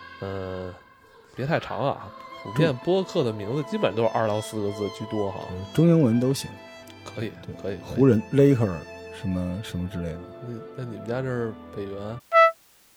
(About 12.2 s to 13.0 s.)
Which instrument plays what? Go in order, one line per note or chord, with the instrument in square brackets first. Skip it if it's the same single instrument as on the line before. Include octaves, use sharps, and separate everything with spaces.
[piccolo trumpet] E5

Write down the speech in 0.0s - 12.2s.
呃，别太长啊。普遍播客的名字基本都是二到四个字居多哈，中英文都行，可以对可以。湖人 Laker 什么什么之类的，那那你们家这是北原